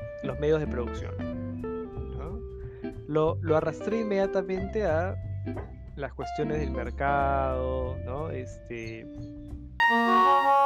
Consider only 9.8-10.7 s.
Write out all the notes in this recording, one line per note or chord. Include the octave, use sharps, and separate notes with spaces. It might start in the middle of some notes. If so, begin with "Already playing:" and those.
Already playing: A#5
A#3
F#4
C#4
C#4